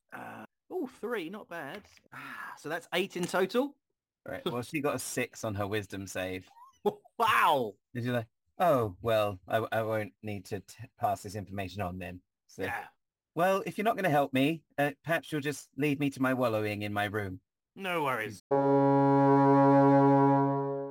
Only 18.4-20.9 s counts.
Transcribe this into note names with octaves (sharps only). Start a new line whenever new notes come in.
C#3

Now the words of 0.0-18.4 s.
Uh, oh, three. Not bad. So that's eight in total. Right. Well, she got a six on her wisdom save. wow. Did you like? Oh, well, I, I won't need to pass this information on then. So, yeah. Well, if you're not going to help me, uh, perhaps you'll just lead me to my wallowing in my room. No worries.